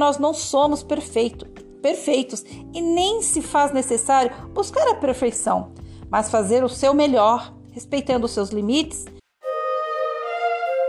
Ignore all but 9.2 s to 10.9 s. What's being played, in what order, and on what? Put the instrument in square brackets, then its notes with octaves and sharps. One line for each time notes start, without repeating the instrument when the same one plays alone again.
[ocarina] C5 [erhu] D#5
[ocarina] A#4
C5
A#4
C5
A#4
[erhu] F5
[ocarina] C5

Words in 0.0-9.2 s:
nós não somos perfeito, perfeitos e nem se faz necessário buscar a perfeição, mas fazer o seu melhor, respeitando os seus limites,